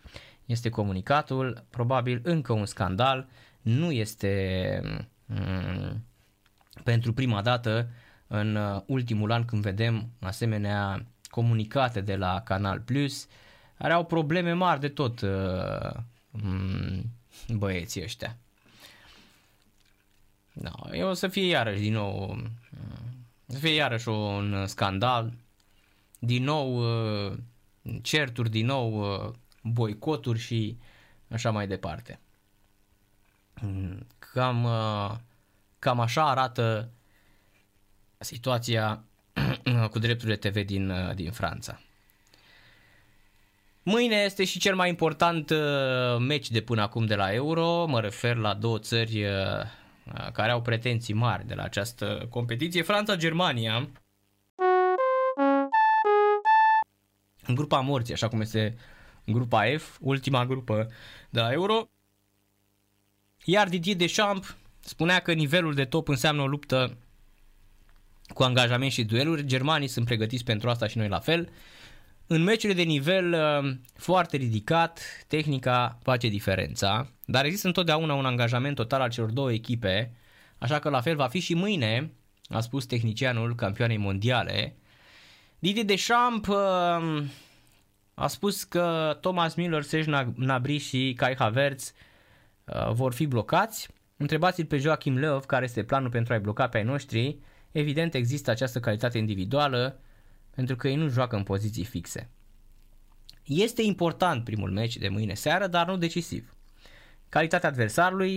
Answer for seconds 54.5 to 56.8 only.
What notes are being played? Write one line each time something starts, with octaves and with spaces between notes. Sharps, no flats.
F#4
C5
C#4
A5
G#4
A5